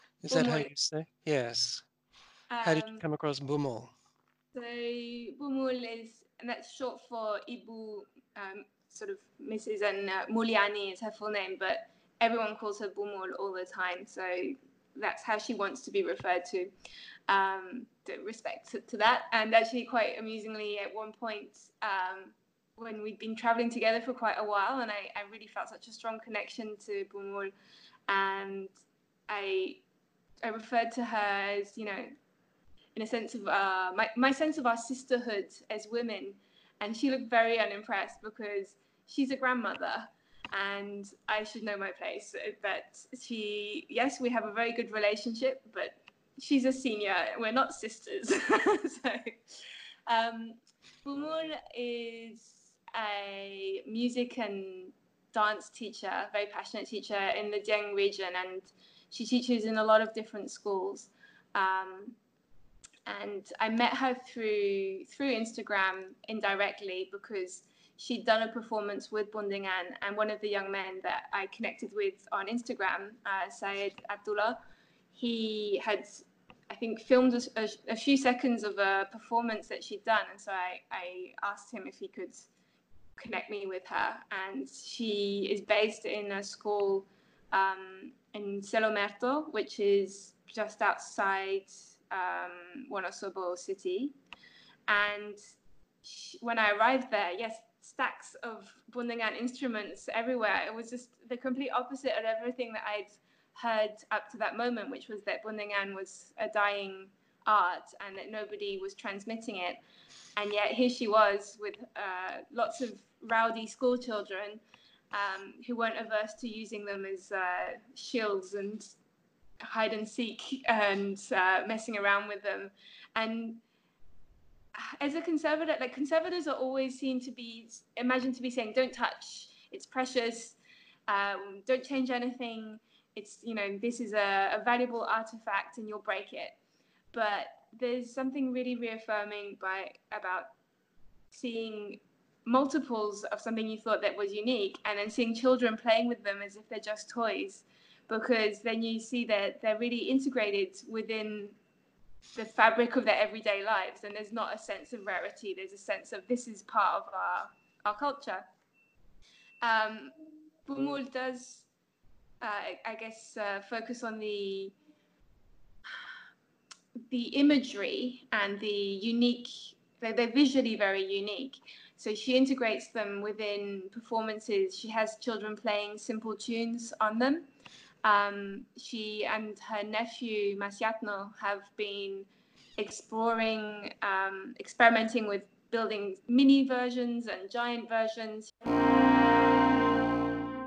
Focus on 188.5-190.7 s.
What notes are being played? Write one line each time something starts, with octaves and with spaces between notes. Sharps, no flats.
A#1 A#3 C4